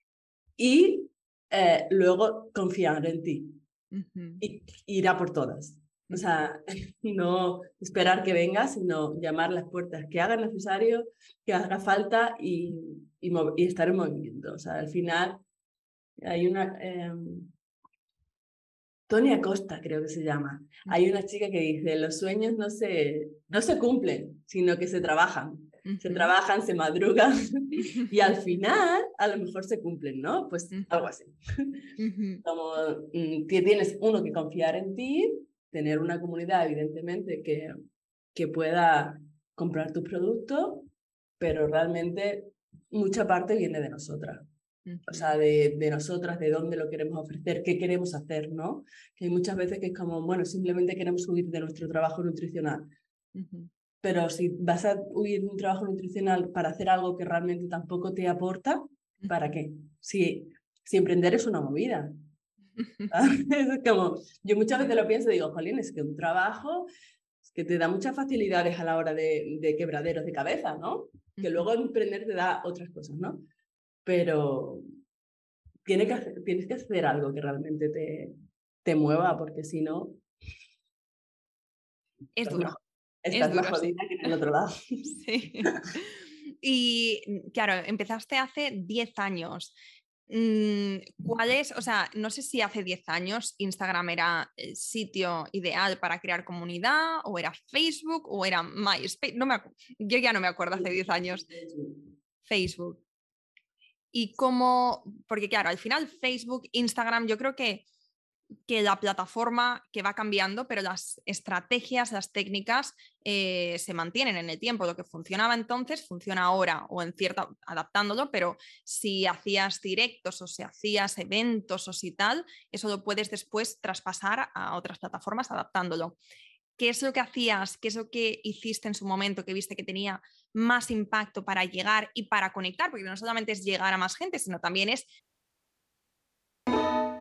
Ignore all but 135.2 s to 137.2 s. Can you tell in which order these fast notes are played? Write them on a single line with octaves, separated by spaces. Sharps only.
B3 D#4 A4 D#5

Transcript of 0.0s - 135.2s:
y eh, luego confiar en ti. Y ir a por todas. O sea, no esperar que venga, sino llamar las puertas que haga necesario, que haga falta y, y, estar en movimiento. O sea, al final hay una... Eh, Tony Acosta, creo que se llama. Hay una chica que dice, los sueños no se, no se cumplen, sino que se trabajan. Se trabajan, se madrugan y al final a lo mejor se cumplen, ¿no? Pues algo así. Como mm, tienes uno que confiar en ti, tener una comunidad, evidentemente, que, que pueda comprar tus productos, pero realmente mucha parte viene de nosotras. O sea, de, de, nosotras, de dónde lo queremos ofrecer, qué queremos hacer, ¿no? Que hay muchas veces que es como, bueno, simplemente queremos huir de nuestro trabajo nutricional. Pero si vas a huir de un trabajo nutricional para hacer algo que realmente tampoco te aporta, ¿para qué? Si, si emprender es una movida, es como, yo muchas veces lo pienso y digo, Jolín, es que un trabajo que te da muchas facilidades a la hora de, de quebraderos de cabeza, ¿no? Que luego emprender te da otras cosas, ¿no? Pero tiene que tienes que hacer algo que realmente te, te mueva, porque si no... Es duro. Estás más jodida que en el otro lado. Sí. Y claro, empezaste hace 10 años. Mm, ¿Cuál es? O sea, no sé si hace 10 años Instagram era el sitio ideal para crear comunidad, o era Facebook, o era MySpace. No me yo ya no me acuerdo hace 10 años. Facebook. Y cómo, porque claro, al final Facebook, Instagram, yo creo que que la plataforma que va cambiando, pero las estrategias, las técnicas eh, se mantienen en el tiempo. Lo que funcionaba entonces funciona ahora o en cierta, adaptándolo, pero si hacías directos o si hacías eventos o si tal, eso lo puedes después traspasar a otras plataformas adaptándolo. ¿Qué es lo que hacías? ¿Qué es lo que hiciste en su momento que viste que tenía más impacto para llegar y para conectar? Porque no solamente es llegar a más gente, sino también es